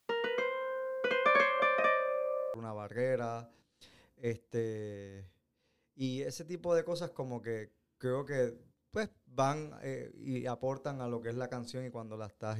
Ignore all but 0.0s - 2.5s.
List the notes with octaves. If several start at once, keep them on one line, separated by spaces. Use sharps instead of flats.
A#4
B4
C5
B4
C5
D5
C5 C#5
D5
D#5
D5